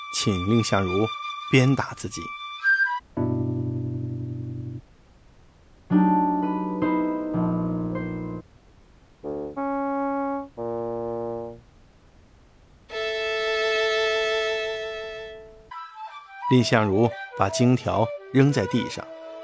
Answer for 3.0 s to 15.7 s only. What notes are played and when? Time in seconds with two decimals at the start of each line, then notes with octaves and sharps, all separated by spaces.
3.17 G2 B2 D4 E4
5.90 F#3 A3 D4 D#4 G4
6.42 B4 D#7
6.81 B3 D#4 E4 C5
7.33 A#1
7.95 C5
9.24 D2
9.57 C#4
10.58 A#2
12.91 A4 E5